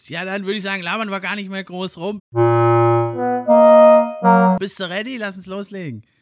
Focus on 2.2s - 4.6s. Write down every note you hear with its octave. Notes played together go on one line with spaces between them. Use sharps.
A#2
B3
A#3 D#5
F#3 A#3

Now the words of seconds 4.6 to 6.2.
Bist du ready? Lass uns loslegen.